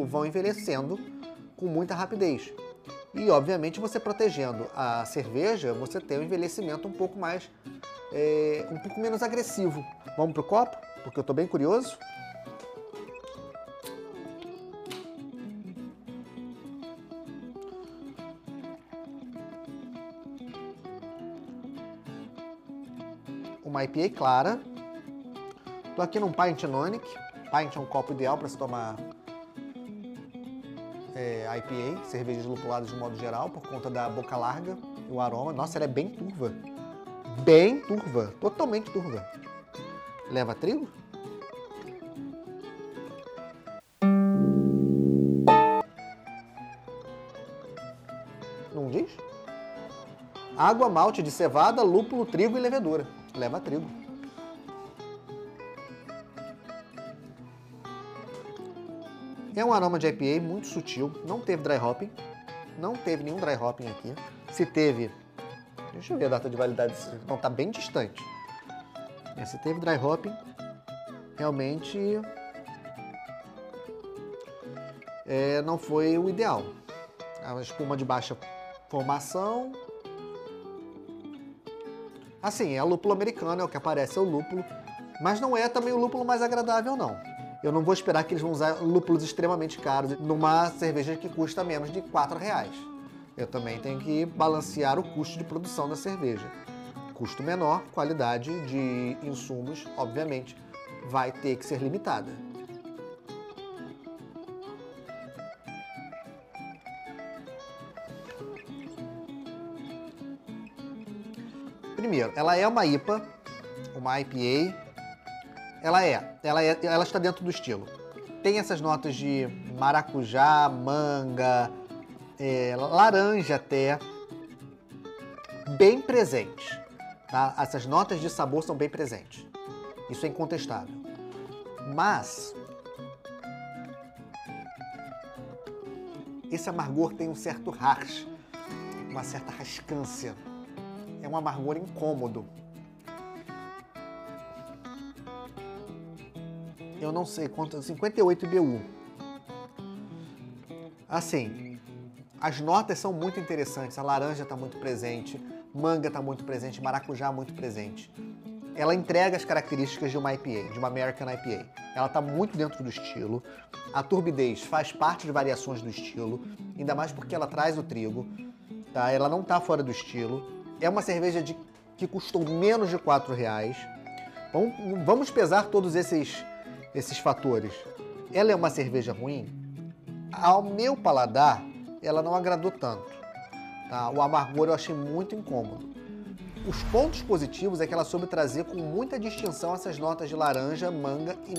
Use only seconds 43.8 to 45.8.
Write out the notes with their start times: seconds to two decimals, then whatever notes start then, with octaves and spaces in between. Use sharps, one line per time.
44.02 G3
44.35 C#2
45.47 D#4 A4 D#5 A5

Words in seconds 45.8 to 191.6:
Não diz? Água, malte de cevada, lúpulo, trigo e levedura. Leva trigo. É um aroma de IPA muito sutil, não teve dry hopping, não teve nenhum dry hopping aqui. Se teve, deixa eu ver a data de validade, não está bem distante. É, se teve dry hopping, realmente é, não foi o ideal. A espuma de baixa formação. Assim, é lúpulo americano, é o que aparece, é o lúpulo. Mas não é também o lúpulo mais agradável, não. Eu não vou esperar que eles vão usar lúpulos extremamente caros numa cerveja que custa menos de 4 reais. Eu também tenho que balancear o custo de produção da cerveja custo menor, qualidade de insumos, obviamente, vai ter que ser limitada. Primeiro, ela é uma IPA, uma IPA. Ela é, ela é, ela está dentro do estilo. Tem essas notas de maracujá, manga, é, laranja até, bem presentes. Tá? Essas notas de sabor são bem presentes. Isso é incontestável. Mas esse amargor tem um certo harsh, uma certa rascância. É um amargor incômodo. Eu não sei quanto, 58 IBU. Assim, as notas são muito interessantes. A laranja está muito presente manga está muito presente, maracujá muito presente. Ela entrega as características de uma IPA, de uma American IPA. Ela está muito dentro do estilo. A turbidez faz parte de variações do estilo, ainda mais porque ela traz o trigo. Tá? Ela não está fora do estilo. É uma cerveja de, que custou menos de 4 reais. Vamos, vamos pesar todos esses, esses fatores. Ela é uma cerveja ruim? Ao meu paladar, ela não agradou tanto. Tá? O amargor eu achei muito incômodo. Os pontos positivos é que ela soube trazer com muita distinção essas notas de laranja, manga e